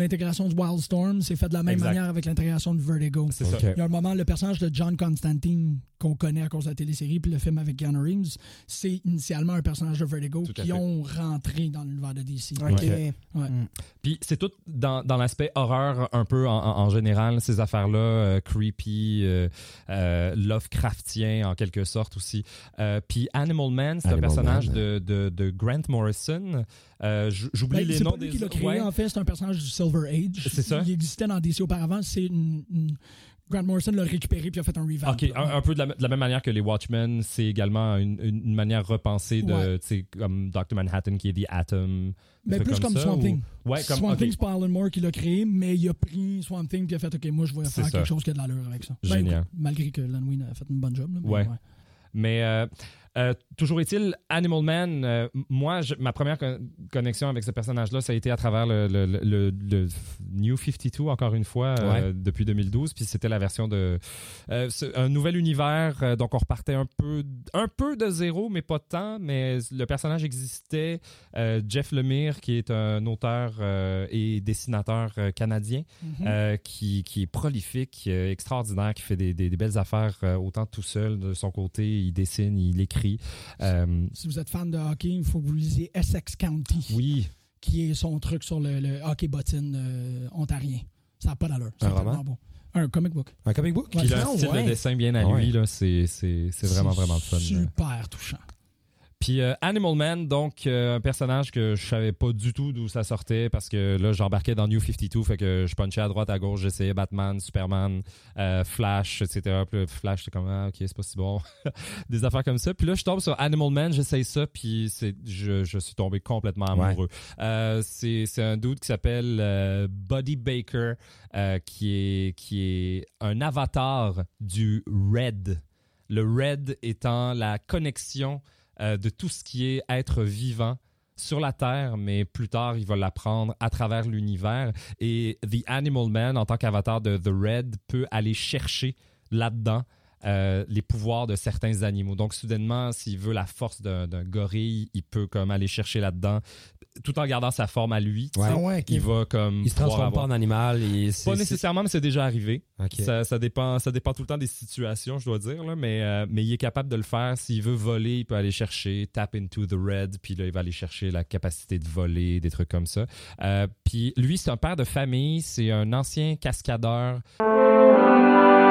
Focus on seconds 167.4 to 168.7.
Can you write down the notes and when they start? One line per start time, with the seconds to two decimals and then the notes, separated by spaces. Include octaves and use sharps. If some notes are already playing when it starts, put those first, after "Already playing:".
Already playing: A3
167.52 C4
167.93 G3 B3 D4
168.33 G3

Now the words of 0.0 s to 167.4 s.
L'intégration du Wildstorm, c'est fait de la même Exact. manière avec l'intégration de Vertigo. C'est Ok. ça. Il y a un moment, le personnage de John Constantine, qu'on connaît à cause de la télésérie, puis le film avec Keanu Reeves, c'est initialement un personnage de Vertigo qui fait. ont rentré dans l'univers de DC. Ok. Ouais. Puis c'est tout dans, dans l'aspect horreur un peu en, général, ces affaires-là, euh, creepy, euh, euh, Lovecraftien en quelque sorte aussi. Euh, puis Animal Man, c'est un personnage Man. de, de, de Grant Morrison. Euh, J'oublie Ben, les c'est noms des qui l'a créé, ouais. en fait, c'est un personnage du Silver Age. C'est ça. Il existait dans DC auparavant, c'est une, une- Grant Morrison l'a récupéré puis a fait un revamp. Ok, un, un peu de la, de la même manière que les Watchmen, c'est également une, manière repensée de, Ouais. tu sais, comme Dr. Manhattan qui est The Atom. Mais plus comme, Swamp ou- Thing. Ouais, comme Swamp. Thing, c'est pas Alan Moore qui l'a créé, mais il a pris Swamp Thing puis a fait OK, moi je vais C'est faire quelque chose qui a de l'allure avec ça. Ben, Génial. écoute, malgré que Len Wein a fait une bonne job. là, mais Ouais. Mais euh, euh, toujours est-il, Animal Man, euh, moi, je- ma première con- connexion avec ce personnage-là, ça a été à travers le, le, le, le- New 52, encore une fois, euh, depuis 2012. Puis c'était la version de... un nouvel univers, donc on repartait un peu, un peu de zéro, mais pas temps. Mais le personnage existait. Jeff Lemire, qui est un auteur et dessinateur canadien, Mhm. euh, qui, qui est prolifique, extraordinaire, qui fait des, des, des belles affaires autant tout seul de son côté, il dessine, il écrit. Euh, Si vous êtes fan de hockey, il faut que vous lisiez Essex County, oui, qui est son truc sur le, le hockey bottine euh, ontarien. Ça n'a pas d'allure. C'est Un roman? tellement bon. Un comic book. Un comic book? Ouais. puis a Ah, un style ouais. de dessin bien à Ah, lui, ouais. là, c'est, c'est, c'est vraiment, vraiment le fun. Super touchant. Puis euh, Animal Man, donc euh, un personnage que je savais pas du tout d'où ça sortait parce que là j'embarquais dans New 52, fait que je punchais à droite à gauche, j'essayais Batman, Superman, euh, Flash, etc. Puis Flash, c'est comme ah, ok c'est pas si bon, des affaires comme ça. Puis là je tombe sur Animal Man, j'essaye ça, puis c'est je, je suis tombé complètement amoureux. Euh, c'est c'est un dude qui s'appelle euh, Buddy Baker, euh, qui est qui est un avatar du Red. Le Red étant la connexion euh, de tout ce qui est être vivant sur la Terre, mais plus tard, il va l'apprendre à travers l'univers. Et The Animal Man, en tant qu'avatar de The Red, peut aller chercher là-dedans euh, les pouvoirs de certains animaux. Donc, soudainement, s'il veut la force d'un gorille, il peut comme aller chercher là-dedans, tout en gardant sa forme à lui. Ouais. sais. Ah ouais, ok. Il va comme Il se transforme pas en animal. Et Pas nécessairement, mais c'est déjà arrivé. Ça, ça dépend, ça dépend tout le temps des situations, je dois dire, là, mais, euh, mais il est capable de le faire. S'il veut voler, il peut aller chercher tap into the red, puis là, il va aller chercher la capacité de voler, des trucs comme ça. Euh, puis lui, c'est un père de famille, c'est un ancien cascadeur